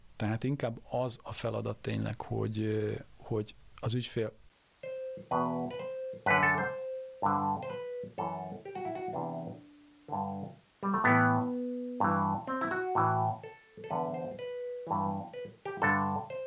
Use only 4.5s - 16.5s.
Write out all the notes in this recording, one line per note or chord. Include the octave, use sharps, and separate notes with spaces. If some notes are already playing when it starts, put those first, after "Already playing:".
C5
E2 B2 B4
B4
C5
F#2 D3 B4
A4
C5
G2 D3
C5
B4
F#2 E3 A4
G4
F#4
E4
F#4
E2 C3 E3 D4
G2 D3
G3
A3
A2 E3 B3
G2 E3
C4
E4
F#4
A2 E3
A4
A4
E2 D3 B4
C5
B4
G2 E3
B4
G4
G2 D3 A4
C5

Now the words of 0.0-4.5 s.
Tehát inkább az a feladat tényleg, hogy, hogy az ügyfél